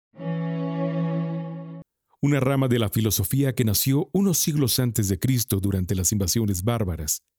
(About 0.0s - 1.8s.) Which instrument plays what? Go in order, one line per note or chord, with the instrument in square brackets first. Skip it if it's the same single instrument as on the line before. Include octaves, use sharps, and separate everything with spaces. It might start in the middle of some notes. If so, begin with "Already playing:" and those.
[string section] E3 C#4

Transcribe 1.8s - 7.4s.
una rama de la filosofía que nació unos siglos antes de Cristo durante las invasiones bárbaras